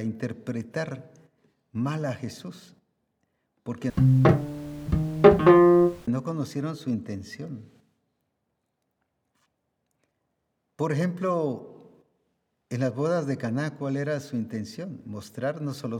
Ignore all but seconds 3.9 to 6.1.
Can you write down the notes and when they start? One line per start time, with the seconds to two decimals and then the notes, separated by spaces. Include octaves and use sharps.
3.97 C3
4.25 D#3
4.29 D3
4.92 D#3
5.24 G3
5.31 F3
5.39 D#3
5.46 F3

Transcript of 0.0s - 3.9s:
interpretar mal a Jesús porque